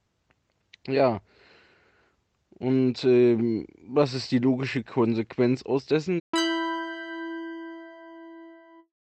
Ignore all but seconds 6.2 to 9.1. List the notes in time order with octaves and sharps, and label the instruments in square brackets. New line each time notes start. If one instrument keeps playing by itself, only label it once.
[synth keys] E4 B5 G6